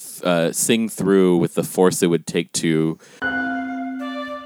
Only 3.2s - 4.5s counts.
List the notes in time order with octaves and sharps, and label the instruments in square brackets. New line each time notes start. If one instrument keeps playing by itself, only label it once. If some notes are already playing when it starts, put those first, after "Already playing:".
[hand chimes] C4 [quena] F5 [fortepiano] F#6
[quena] D5